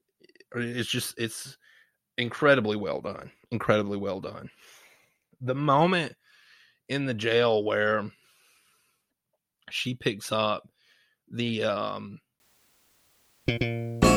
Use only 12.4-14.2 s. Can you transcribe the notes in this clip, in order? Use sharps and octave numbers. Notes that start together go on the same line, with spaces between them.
A#2
A#2
A#1 G#2 C#4 E4